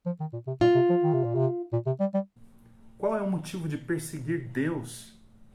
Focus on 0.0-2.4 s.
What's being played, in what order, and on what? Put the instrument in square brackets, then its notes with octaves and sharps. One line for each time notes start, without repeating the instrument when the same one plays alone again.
[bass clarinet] F3
D#3
A#2
C3
[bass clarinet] A#2 [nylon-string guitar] F4
[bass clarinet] C3
F3
D#3
C3
A#2
C3
A#2
C3
G3
G3